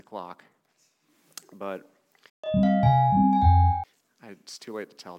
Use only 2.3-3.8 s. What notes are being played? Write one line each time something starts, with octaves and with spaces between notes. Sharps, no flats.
D#5
G3 C4
F5
C3 G#5
G3 C4
G#5
F2 G5